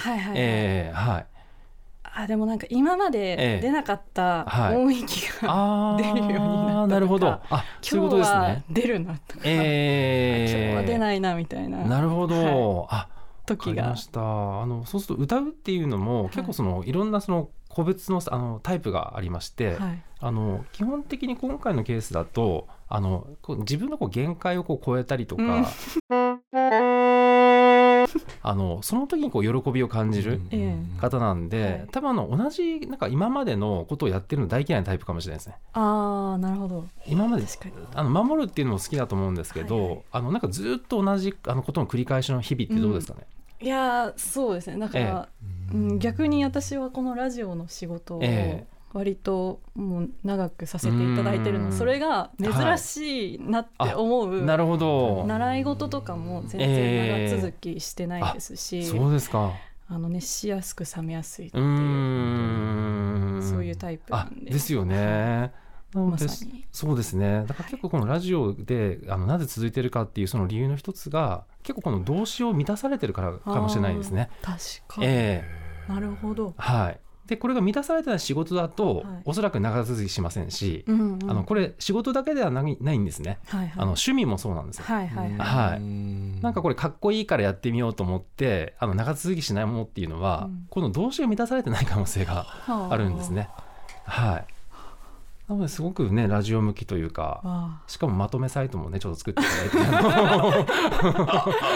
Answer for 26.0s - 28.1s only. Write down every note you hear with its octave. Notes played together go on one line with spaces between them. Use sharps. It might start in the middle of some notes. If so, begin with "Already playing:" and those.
B3
C4
A3
B3